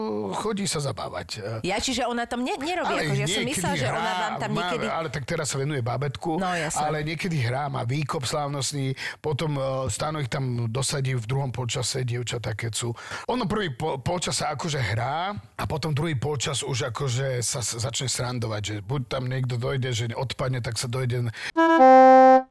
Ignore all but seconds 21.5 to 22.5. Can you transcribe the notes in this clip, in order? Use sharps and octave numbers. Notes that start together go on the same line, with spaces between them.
E4
E4
C4